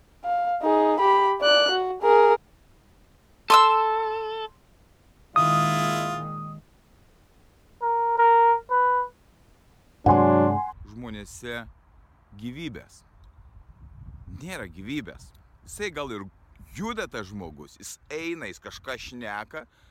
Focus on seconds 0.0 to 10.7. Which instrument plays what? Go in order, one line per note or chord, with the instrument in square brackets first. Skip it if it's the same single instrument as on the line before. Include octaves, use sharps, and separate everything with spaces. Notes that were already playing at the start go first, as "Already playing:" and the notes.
[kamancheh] F5
D#4 G#4
G4 B5
D5 F#6
F#4
G#4 A#4
[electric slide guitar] A4 [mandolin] C6 D#6 E6
[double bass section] A#2 D#3 G#3 [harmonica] E4 F4 [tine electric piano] D#6
[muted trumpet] A#4
A#4
B4
[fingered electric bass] G2 C3 G#3 [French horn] F#3 [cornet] D4 [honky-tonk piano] F#5 G#5 C6